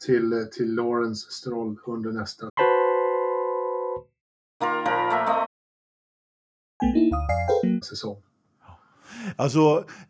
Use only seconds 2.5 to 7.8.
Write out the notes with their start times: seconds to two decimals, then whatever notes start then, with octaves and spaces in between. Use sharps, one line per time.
2.57 F#4 B4 C5 A5 B5 C6
4.60 D#3 A#3 F4 A#4
4.86 A#2 F3 A#4 B5
5.10 A3 A#3 E5
5.26 A3 C4 D#5
6.80 B1 A3 B3 G5 G#5
6.94 A#3 D#4 E4
7.11 D2 F5 D#6
7.29 F2 D5 F5 G#5 C7
7.48 G#4 A4 B4 C5 F5 G5
7.63 F#3 A#3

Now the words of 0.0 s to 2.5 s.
till, till Lawrence Stroll under nästa